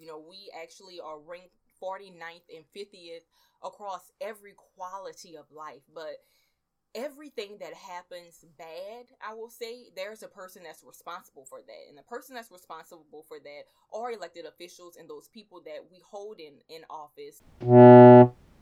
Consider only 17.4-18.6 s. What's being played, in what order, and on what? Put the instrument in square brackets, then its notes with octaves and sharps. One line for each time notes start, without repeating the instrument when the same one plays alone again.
[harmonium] B2